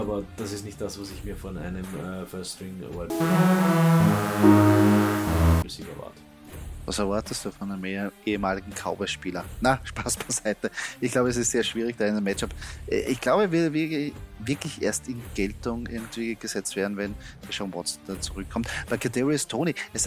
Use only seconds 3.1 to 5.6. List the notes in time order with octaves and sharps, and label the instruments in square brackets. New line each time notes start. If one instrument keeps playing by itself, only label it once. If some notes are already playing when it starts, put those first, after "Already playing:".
Already playing: [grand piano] E4 G#4
[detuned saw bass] E3
F#3
E3
G#2
[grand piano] D#4 F#4
[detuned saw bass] E2